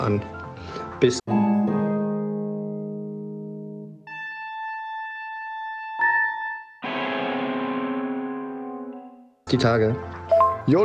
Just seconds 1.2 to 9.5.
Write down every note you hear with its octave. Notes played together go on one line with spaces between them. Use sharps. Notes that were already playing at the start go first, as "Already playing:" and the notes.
G3 G#3 E4 F#5 A5
D#3 G#3 G#4 C5
A5
A#5 A6 A#6
B3 C4 G#4 C#5 E5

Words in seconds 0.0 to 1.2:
an. Bis